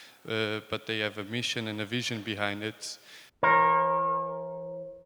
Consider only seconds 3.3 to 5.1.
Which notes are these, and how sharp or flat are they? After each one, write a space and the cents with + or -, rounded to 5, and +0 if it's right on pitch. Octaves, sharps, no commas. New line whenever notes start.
E3 +25 A#4 +0 C#5 -40